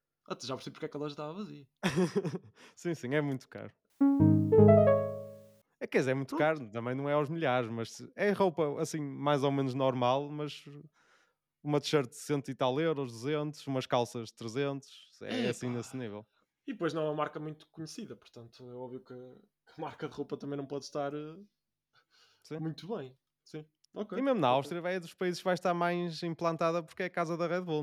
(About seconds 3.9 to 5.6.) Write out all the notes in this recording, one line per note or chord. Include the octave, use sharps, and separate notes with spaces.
C#4
G#2 D#3 G#3 D#4
A4
G#2 D#3 G#3 G#4
E5
D#5
C#5